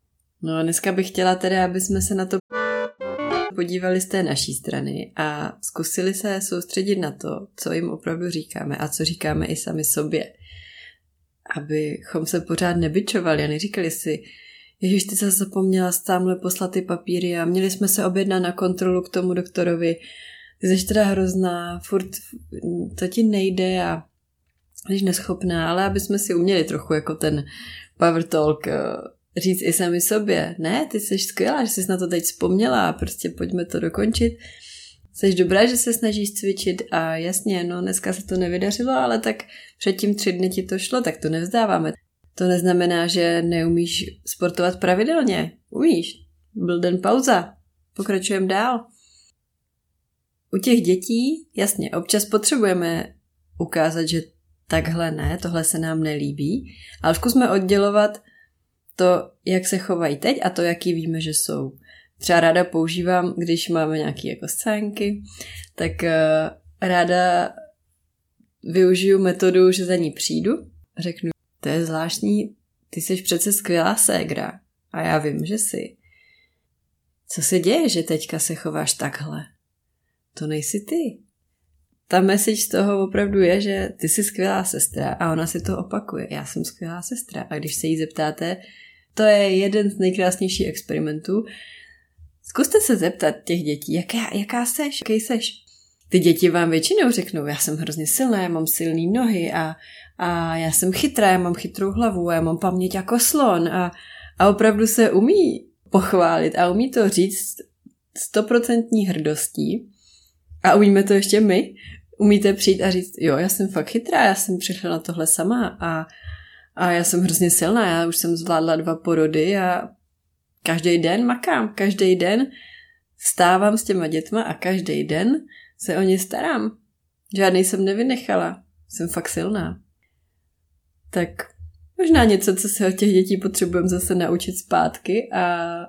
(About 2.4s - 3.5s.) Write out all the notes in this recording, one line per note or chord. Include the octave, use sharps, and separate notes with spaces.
A3 B4 D5
F#2 G3 C5
D#2 A#2 D4 C#6
F4 G#4 D5 F#5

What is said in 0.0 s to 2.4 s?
No a dneska bych chtěla tedy, aby jsme se na to